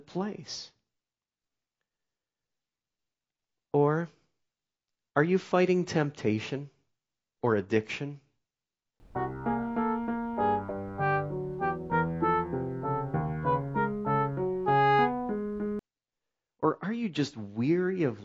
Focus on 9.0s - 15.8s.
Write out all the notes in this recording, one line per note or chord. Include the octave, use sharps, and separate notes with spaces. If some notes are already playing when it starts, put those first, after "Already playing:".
C2 F#4
A#3 G#4
A#3 A4
A#3
G2 G#4
G2
D3 G4
F#3
E2 G4
E2 A#4
F3 A4
C3
C#3 A4
D#2
C#3 B4
G#3 A#4
C#3 A4
F#3
C#3 G#4
B3
G#3
G#3